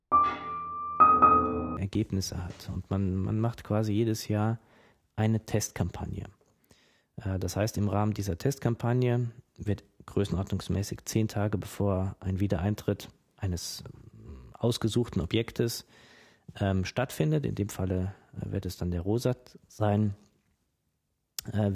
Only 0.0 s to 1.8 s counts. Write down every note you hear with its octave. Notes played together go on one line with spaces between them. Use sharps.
D6
D#6
D#6